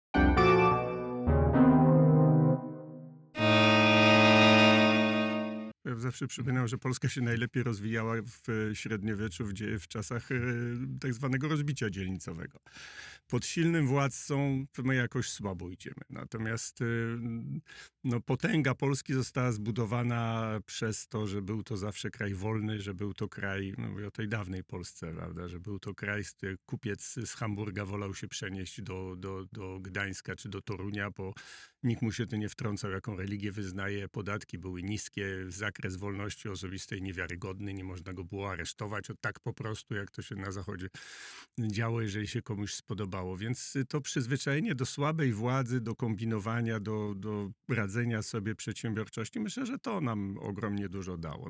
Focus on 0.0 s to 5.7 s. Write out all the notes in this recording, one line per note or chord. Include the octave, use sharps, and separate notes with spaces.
C2 F2 G3 D4 F#5 G5
A#2 F3 F#4 A4 D6 E7
B2
D#2 A#2 C#3
C3 D#3 B3 C4
A2 D#4